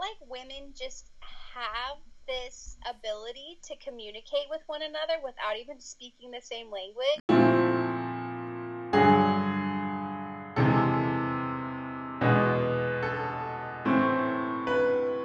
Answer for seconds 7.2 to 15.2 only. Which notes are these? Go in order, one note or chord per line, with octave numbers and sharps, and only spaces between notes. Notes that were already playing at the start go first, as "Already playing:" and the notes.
A#2 F3 A3 C4 E4
G2 D3 F#3 G#4
E2 C3 E3 G#3 A4
E2 B2 G#3 B3
A4
A2 E3 A3 C4
B4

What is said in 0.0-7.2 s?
like women just have this ability to communicate with one another without even speaking the same language,